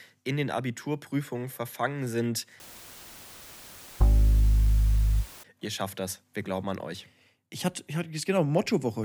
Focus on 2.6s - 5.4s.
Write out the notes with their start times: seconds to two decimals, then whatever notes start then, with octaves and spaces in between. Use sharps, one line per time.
4.01 G#1